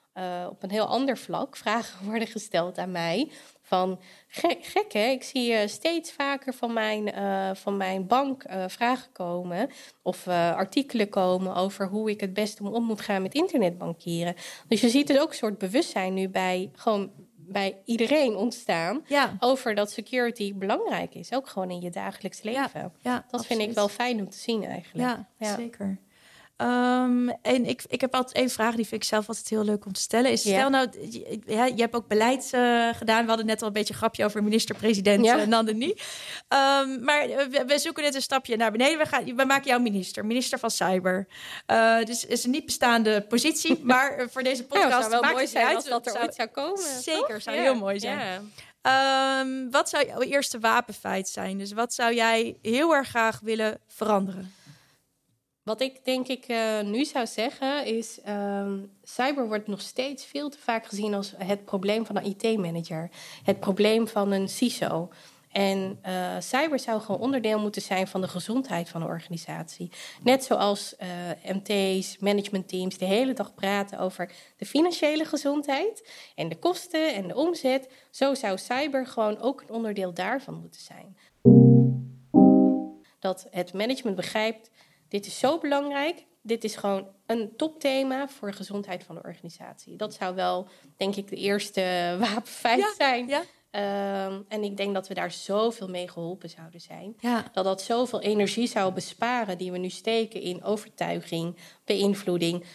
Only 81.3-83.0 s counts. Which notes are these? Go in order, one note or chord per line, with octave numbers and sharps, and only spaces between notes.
C3 G3 A#3
G3 C4 D#4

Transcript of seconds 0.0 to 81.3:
Uh, op een heel ander vlak vragen worden gesteld aan mij van gek, gek hè, ik zie uh, steeds vaker van mijn, uh, van mijn bank uh, vragen komen of artikelen komen over hoe ik het beste om moet gaan met internetbankieren. Dus je ziet dus ook een soort bewustzijn nu bij gewoon bij iedereen ontstaan ja. over dat security belangrijk is, ook gewoon in je dagelijks leven. Ja, ja dat vind ik wel fijn om te zien eigenlijk. Ja, zeker. Um, en ik, ik heb altijd één vraag, die vind ik zelf altijd heel leuk om te stellen. Is stel nou, je, je hebt ook beleid uh, gedaan. We hadden net al een beetje een grapje over minister-president ja. uh, Nandini. Um, maar we, we, zoeken net een stapje naar beneden. We, gaan, we maken jou minister, minister van Cyber. Uh, dus het is een niet bestaande positie. maar voor deze podcast ja, zou wel mooi zijn uit, als dat er zou, ooit zou komen. Zeker, zou heel mooi zijn. Um, wat zou jouw eerste wapenfeit zijn? Dus wat zou jij heel erg graag willen veranderen? Wat ik denk ik uh, nu zou zeggen is, um, cyber wordt nog steeds veel te vaak gezien als het probleem van een IT-manager, het probleem van een CISO. En uh, cyber zou gewoon onderdeel moeten zijn van de gezondheid van een organisatie. Net zoals uh, MT's, managementteams de hele dag praten over de financiële gezondheid en de kosten en de omzet. Zo zou cyber gewoon ook een onderdeel daarvan moeten zijn.